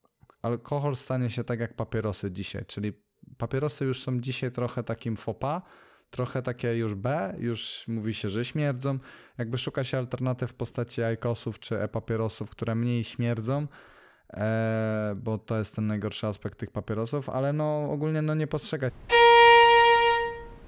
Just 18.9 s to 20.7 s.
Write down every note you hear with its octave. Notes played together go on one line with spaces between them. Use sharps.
A#4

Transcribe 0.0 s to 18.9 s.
alkohol stanie się tak jak papierosy dzisiaj, czyli papierosy już są dzisiaj trochę takim fopa, trochę takie już B, już mówi się, że śmierdzą. Jakby szuka się alternatyw w postaci ajkosów czy e-papierosów, które mniej śmierdzą, e, bo to jest ten najgorszy aspekt tych papierosów, ale no ogólnie no nie postrzega